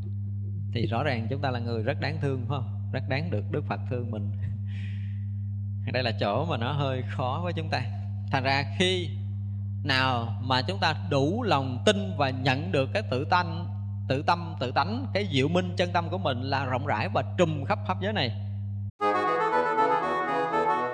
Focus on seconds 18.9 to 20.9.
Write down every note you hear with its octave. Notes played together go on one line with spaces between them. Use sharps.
G#2 G#4
F#4
E3 G#4
A4
E2 B4
A4
C#3 E3 A4
G#4
E2 F#4
C#3 E3 G#4
E2 A4
F#4
B2